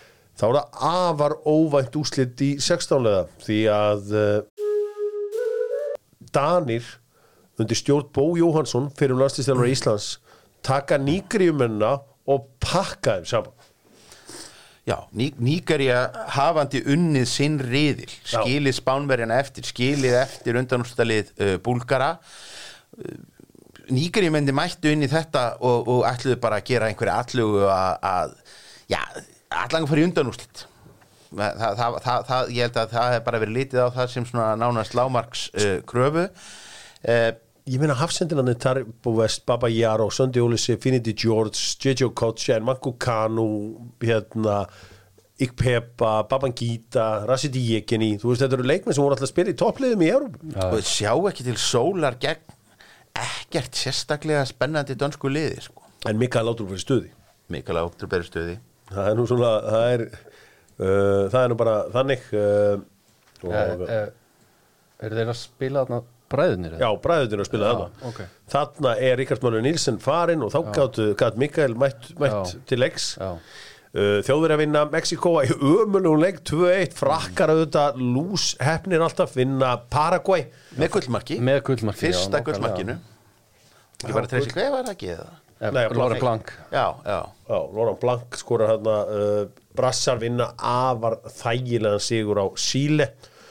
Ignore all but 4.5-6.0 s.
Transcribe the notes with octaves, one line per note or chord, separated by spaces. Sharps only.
G#4
A4
B4
A4
B4
C#5
D5